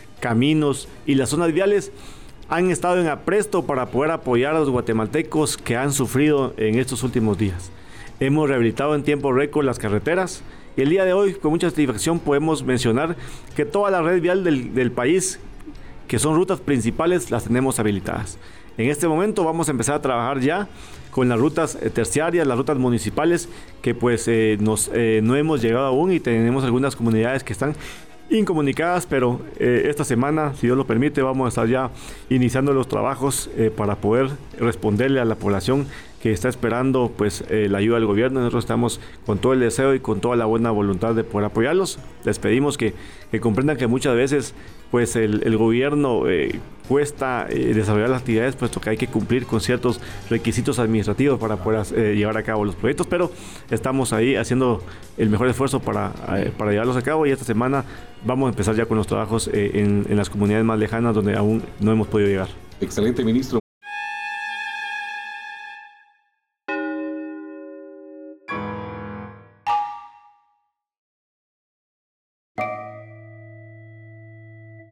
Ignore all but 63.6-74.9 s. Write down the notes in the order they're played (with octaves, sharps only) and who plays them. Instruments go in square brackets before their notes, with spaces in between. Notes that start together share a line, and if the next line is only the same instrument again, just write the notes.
[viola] G#5 A5
[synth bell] D#4 G4 C#5
[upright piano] E1 G#2 B4 C#6 G#6 D7
[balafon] G#5 A#5 D6
[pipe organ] A2 E5 [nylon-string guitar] D#5 [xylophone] F#5 D6 D7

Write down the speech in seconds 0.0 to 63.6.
Caminos y las zonas viales han estado en apresto para poder apoyar a los guatemaltecos que han sufrido en estos últimos días. Hemos rehabilitado en tiempo récord las carreteras y el día de hoy con mucha satisfacción podemos mencionar que toda la red vial del, país, que son rutas principales, las tenemos habilitadas. En este momento vamos a empezar a trabajar ya con las rutas eh, terciarias, las rutas municipales, que pues eh, eh, no hemos llegado aún y tenemos algunas comunidades que están incomunicadas, pero esta semana, si Dios lo permite, vamos a estar ya iniciando los trabajos para poder responderle a la población que está esperando pues la ayuda del gobierno. Nosotros estamos con todo el deseo y con toda la buena voluntad de poder apoyarlos. Les pedimos que, que comprendan que muchas veces pues el, el gobierno cuesta eh, desarrollar las actividades, puesto que hay que cumplir con ciertos requisitos administrativos para poder eh, llevar a cabo los proyectos, pero estamos ahí haciendo el mejor esfuerzo para, eh, para llevarlos a cabo y esta semana vamos a empezar ya con los trabajos en las comunidades más lejanas donde aún no hemos podido llegar. Excelente, ministro.